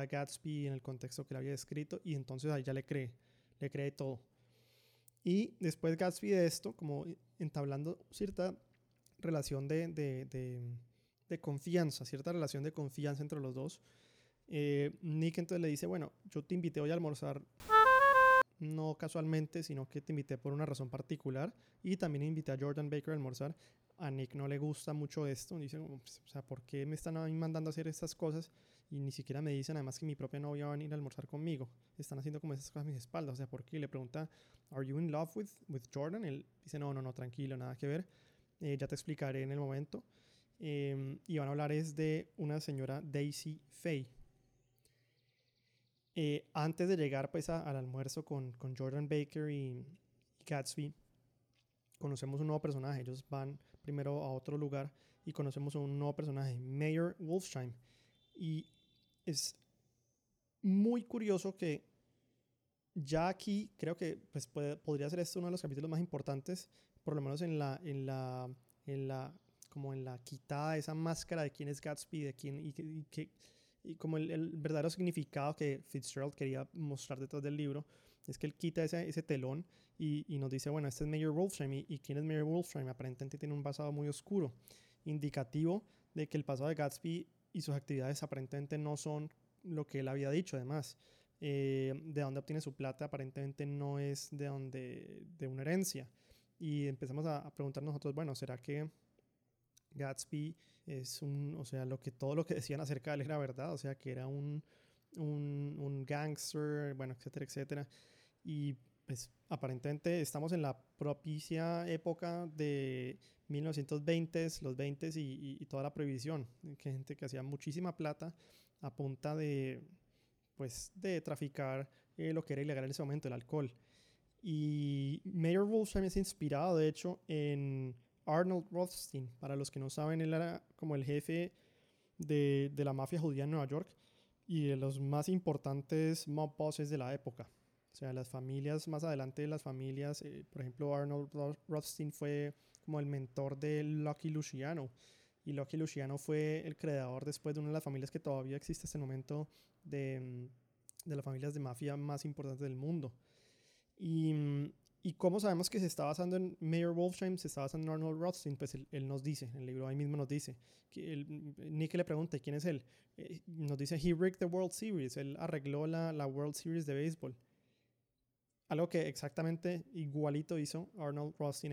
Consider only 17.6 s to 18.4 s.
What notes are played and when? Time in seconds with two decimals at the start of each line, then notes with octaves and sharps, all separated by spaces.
17.71 A4
17.85 C5
18.00 C#5
18.14 C5